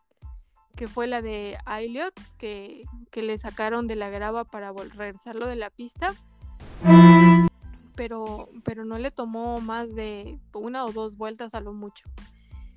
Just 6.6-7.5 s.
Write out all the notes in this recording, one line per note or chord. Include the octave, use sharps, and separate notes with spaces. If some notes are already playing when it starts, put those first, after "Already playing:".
F3 E4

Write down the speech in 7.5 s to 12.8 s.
pero, pero no le tomó más de una o dos vueltas a lo mucho.